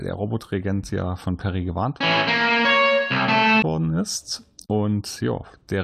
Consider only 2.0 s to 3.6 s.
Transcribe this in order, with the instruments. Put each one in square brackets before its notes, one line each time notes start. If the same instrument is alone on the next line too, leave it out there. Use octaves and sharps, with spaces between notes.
[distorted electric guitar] E3 C#4
A#3
C#5
C2
A3 A5